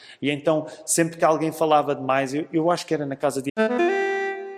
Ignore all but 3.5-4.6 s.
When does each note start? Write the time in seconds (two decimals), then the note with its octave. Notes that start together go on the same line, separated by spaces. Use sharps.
3.58 A3
3.68 B3
3.79 F4
3.89 G4